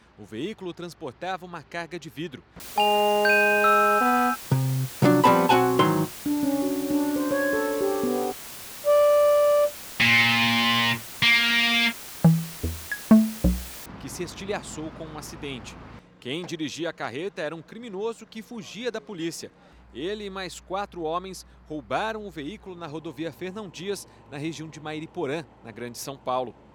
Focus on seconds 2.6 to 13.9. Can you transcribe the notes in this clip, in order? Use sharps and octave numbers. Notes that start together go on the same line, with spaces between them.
G#3 G#5 F7
G6 D#7
E6
B3
C3
C3 F3 F#3 D4
F3 G3 B3 C4 A5 B5
B1 C4 F#4 F#5 G#5 A5
G#2 D#3 E3 F#3 C6
D4
C#4
F#4
D4
C5
C#5
A4
G4
B3
D5
A#2
A#3
E3
E2
G#6
A3
B1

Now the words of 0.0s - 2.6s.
O veículo transportava uma carga de vidro,